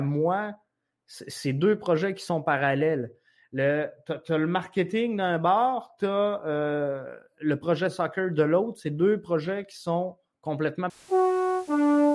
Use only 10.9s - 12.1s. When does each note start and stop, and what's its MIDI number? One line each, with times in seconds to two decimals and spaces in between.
11.10 11.58 66
11.68 12.13 62